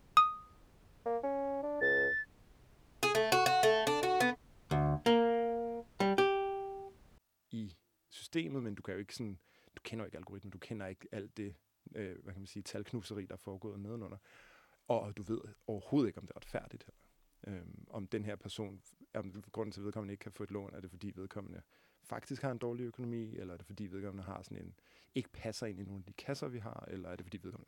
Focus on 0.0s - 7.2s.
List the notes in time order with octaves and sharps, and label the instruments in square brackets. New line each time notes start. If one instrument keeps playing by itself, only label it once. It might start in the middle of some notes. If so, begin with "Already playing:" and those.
[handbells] D#6
[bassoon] A#3
C#4
D4
[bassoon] C#2 [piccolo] A6
[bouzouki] G#4
A3
F#4
F#4
A3
D4
F#4
B3
[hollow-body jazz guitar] D2
A#3
G3
G4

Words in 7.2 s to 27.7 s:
i systemet, men du kan jo ikke sådan, du kender ikke algoritmen, du kender ikke alt det, øh, hvad kan man sige, talknuseri, der er foregået nedenunder. Og du ved overhovedet ikke, om det er retfærdigt her. Øhm, om den her person, om grunden til, at vedkommende ikke kan få et lån, er det fordi vedkommende faktisk har en dårlig økonomi, eller er det fordi vedkommende har sådan en, ikke passer ind i nogle af de kasser, vi har, eller er det fordi vedkommende